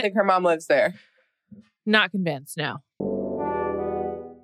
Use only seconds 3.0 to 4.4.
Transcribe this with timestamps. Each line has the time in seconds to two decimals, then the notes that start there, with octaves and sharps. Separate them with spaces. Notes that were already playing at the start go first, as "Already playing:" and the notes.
Already playing: G1 F#2 D3 G3
3.38 E2 B2 G3 D4
3.76 B3